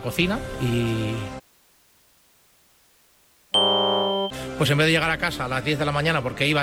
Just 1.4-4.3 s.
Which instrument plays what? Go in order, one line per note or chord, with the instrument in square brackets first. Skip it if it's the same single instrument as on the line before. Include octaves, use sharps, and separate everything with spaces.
[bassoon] G#2 [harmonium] G3 [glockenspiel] G7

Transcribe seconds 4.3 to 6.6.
pues en vez de llegar a casa a las 10 de la mañana porque iba